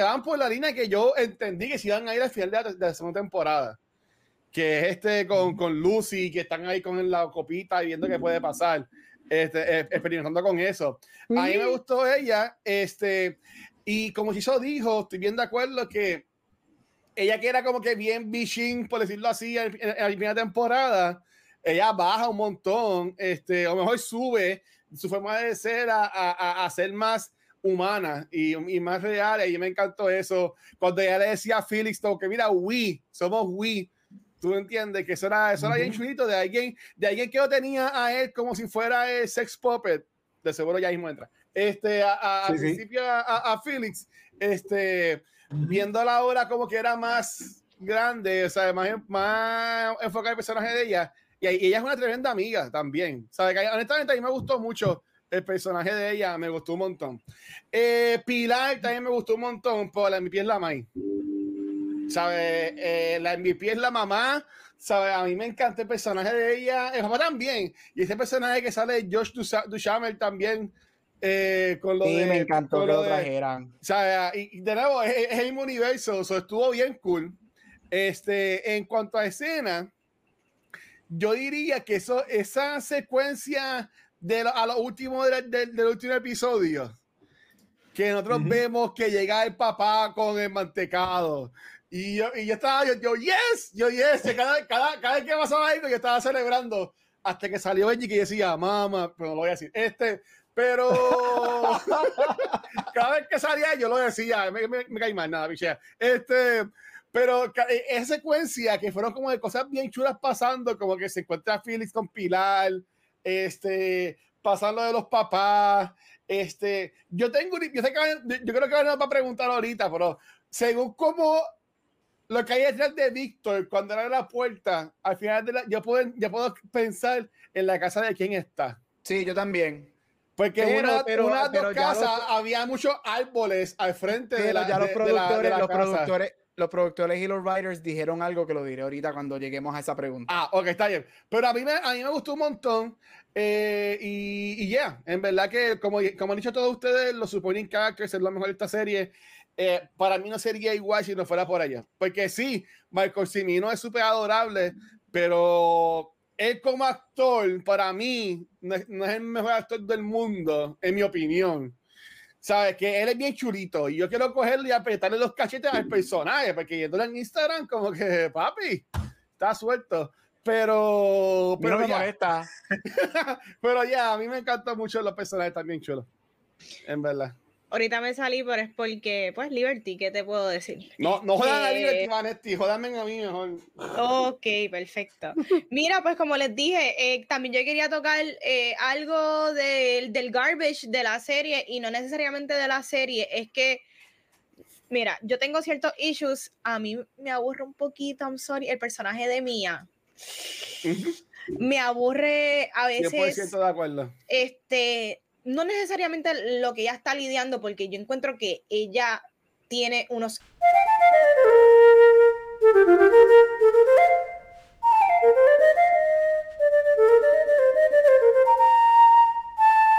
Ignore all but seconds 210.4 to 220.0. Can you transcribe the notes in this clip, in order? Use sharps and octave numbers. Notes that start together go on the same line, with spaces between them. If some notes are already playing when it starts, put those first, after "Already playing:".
F5
G5
A5
F5
D#5
D5
C5
A4
A#4
A4
G4
F4
G4
A#4
A#4
A4
A#4
C5
F5
A#5
A5
G5
F5
A#4
C5
D5
D#5
F5
D#5
D5
D5
D5
A4
A#4
D5
D#5
D5
C5
D#5
D5
D5
C5
A#4
C5
A#5
A#5
A5